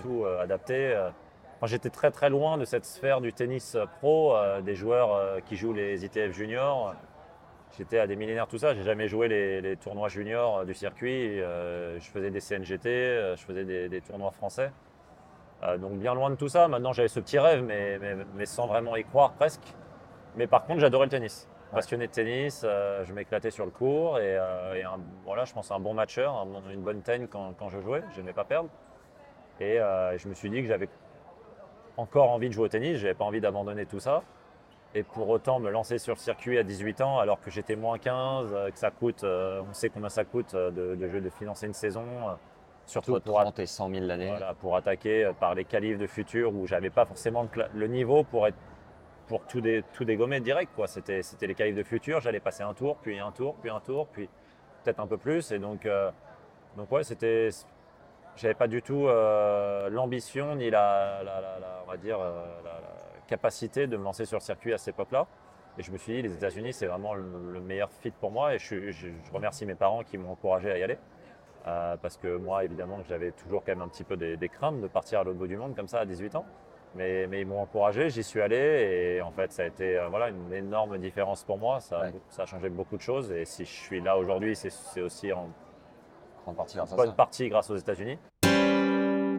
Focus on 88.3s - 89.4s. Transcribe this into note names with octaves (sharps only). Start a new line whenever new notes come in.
G3 C#4 B4 C5 D5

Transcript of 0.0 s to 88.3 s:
tout adapté. Enfin, j'étais très très loin de cette sphère du tennis pro, des joueurs qui jouent les ITF juniors. J'étais à des millénaires, tout ça. J'ai jamais joué les, les tournois juniors euh, du circuit. Euh, je faisais des CNGT, euh, je faisais des, des tournois français. Euh, donc bien loin de tout ça. Maintenant, j'avais ce petit rêve, mais, mais, mais sans vraiment y croire presque. Mais par contre, j'adorais le tennis. Passionné de tennis, euh, je m'éclatais sur le court et, et un, voilà, je pense un bon matcheur, un une bonne teigne quand, quand je jouais. Je n'aimais pas perdre. Et je me suis dit que j'avais encore envie de jouer au tennis. J'avais pas envie d'abandonner tout ça. Et pour autant, me lancer sur le circuit à 18 ans, alors que j'étais moins 15, euh, que ça coûte, euh, on sait combien ça coûte euh, de, de, de financer une saison, surtout pour, 30 et 100 000 l'année. voilà, pour attaquer par les qualifs de futur où j'avais pas forcément le, niveau pour être pour tout, dé- tout dégommer direct. quoi. C'était c'était les qualifs de futur, j'allais passer un tour, puis un tour, puis un tour, puis peut-être un peu plus. Et donc, euh, donc ouais, c'était. J'avais pas du tout euh, l'ambition ni la, la- la- la- on va dire, euh, capacité de me lancer sur le circuit à cette époque-là. Et je me suis dit, les États-Unis, c'est vraiment le, le meilleur fit pour moi. Et je, je- je remercie mes parents qui m'ont encouragé à y aller. Euh, parce que moi, évidemment, j'avais toujours quand même un petit peu des, des craintes de partir à l'autre bout du monde comme ça à 18 ans. Mais, mais ils m'ont encouragé, j'y suis allé et en fait, ça a été euh, voilà, une énorme différence pour moi. Ça, a- Ouais. ça a changé beaucoup de choses. Et si je suis là aujourd'hui, c'est- aussi en En partie grâce à bonne ça. partie grâce aux États-Unis.